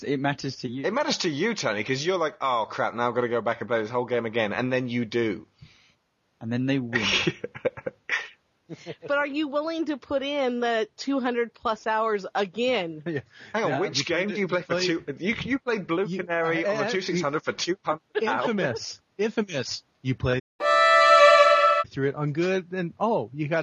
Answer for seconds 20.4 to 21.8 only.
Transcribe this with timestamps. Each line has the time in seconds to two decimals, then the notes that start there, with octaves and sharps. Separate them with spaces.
20.62 D5 E5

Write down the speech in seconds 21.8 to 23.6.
through it on good, then oh, you got